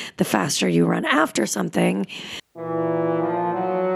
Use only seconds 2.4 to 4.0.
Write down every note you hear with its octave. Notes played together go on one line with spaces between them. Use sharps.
A#2 E3
F3
F#3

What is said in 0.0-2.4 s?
The faster you run after something,